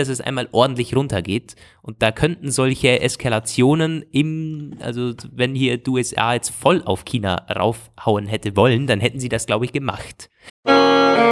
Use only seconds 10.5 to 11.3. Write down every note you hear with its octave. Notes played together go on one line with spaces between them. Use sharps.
E2 B2 A#3 C#4
D3 A#3